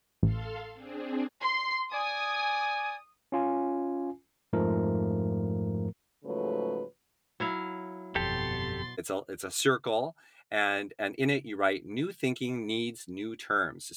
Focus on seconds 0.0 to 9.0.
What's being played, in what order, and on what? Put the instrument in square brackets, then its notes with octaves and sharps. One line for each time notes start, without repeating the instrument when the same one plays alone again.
[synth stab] A1 [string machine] A4 F5 C6
[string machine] C4 D4 G#4
[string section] C6
[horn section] D5 G#5 [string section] D#6
[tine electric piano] C#4 F4 G#5
F2 G#2 F3 A3 A#4
[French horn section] G#2 C#3 F3 F#3 A3 B4
[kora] F#3 E4 F5
[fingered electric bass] G1 F2 [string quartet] B2 C6 A6 [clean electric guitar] G4 A4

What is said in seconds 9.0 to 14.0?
It's a it's a circle, and and in it you write new thinking needs new terms.